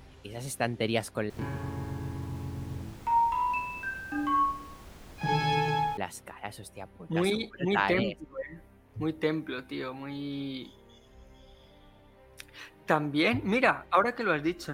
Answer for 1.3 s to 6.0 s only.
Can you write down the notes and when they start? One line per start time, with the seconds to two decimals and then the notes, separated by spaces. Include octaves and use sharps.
1.37 F1 A2 C#3
3.07 A#5
3.32 B5
3.54 E7
3.83 G6
4.12 D4
4.27 C#6
5.23 B2 D3 D#3 A4 G#5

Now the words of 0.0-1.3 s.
Y esas estanterías con